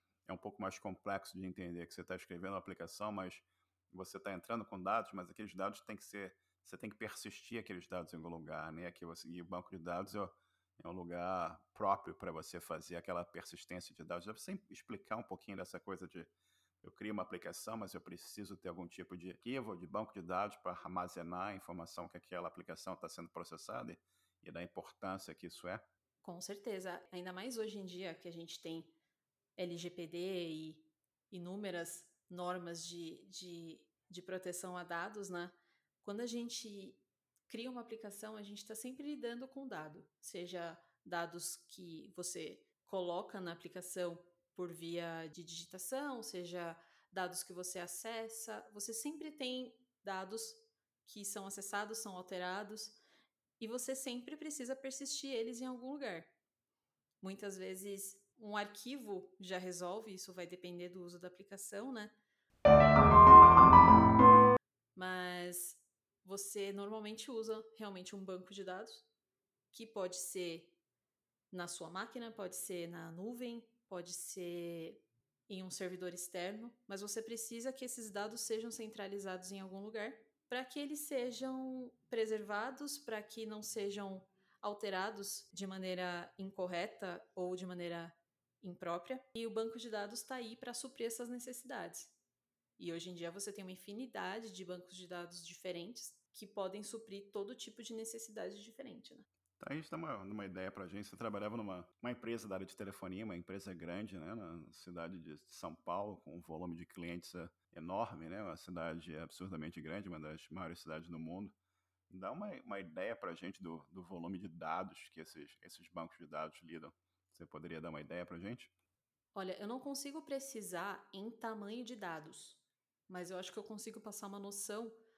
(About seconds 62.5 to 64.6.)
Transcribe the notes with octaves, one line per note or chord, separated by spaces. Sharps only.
D2 D5
E5
E1 D6
C6
E2 C6
D6
C6
F1 D6
B5
A2 B5
B3 C6